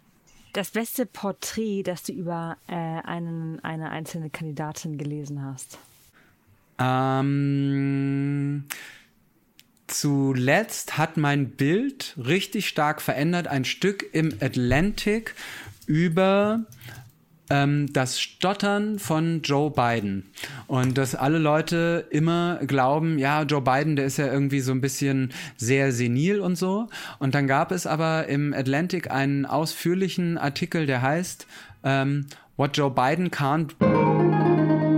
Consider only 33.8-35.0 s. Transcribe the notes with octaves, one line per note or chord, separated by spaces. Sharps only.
D#3 G#3 C5
A#4
G#4
F4
G#4
D#4
F4
D#4
D#4
D#4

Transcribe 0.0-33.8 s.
Das beste Porträt, das du über äh, einen, eine einzelne Kandidatin gelesen hast. Ähm, zuletzt hat mein Bild richtig stark verändert. Ein Stück im Atlantic über ähm, das Stottern von Joe Biden. Und dass alle Leute immer glauben, ja, Joe Biden, der ist ja irgendwie so ein bisschen sehr senil und so. Und dann gab es aber im Atlantic einen ausführlichen Artikel, der heißt, ähm, What Joe Biden can't